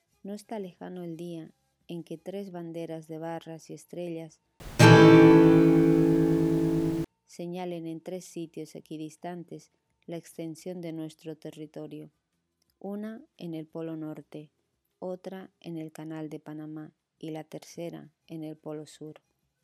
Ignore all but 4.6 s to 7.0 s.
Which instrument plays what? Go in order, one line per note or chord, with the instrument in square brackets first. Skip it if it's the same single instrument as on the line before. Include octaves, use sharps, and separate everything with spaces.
[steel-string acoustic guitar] D#3 E3 C#4 G4 A4 B4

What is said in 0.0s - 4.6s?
no está lejano el día en que tres banderas de barras y estrellas